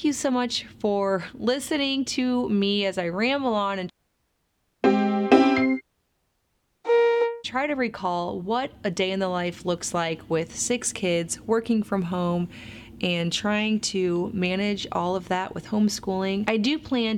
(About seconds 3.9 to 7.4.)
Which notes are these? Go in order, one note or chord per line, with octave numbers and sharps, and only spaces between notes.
G#3 C4 G4
C4 C#4 E4 G4
C4 C7
A#4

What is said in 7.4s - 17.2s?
try to recall what a day in the life looks like with six kids working from home and trying to manage all of that with homeschooling. I do plan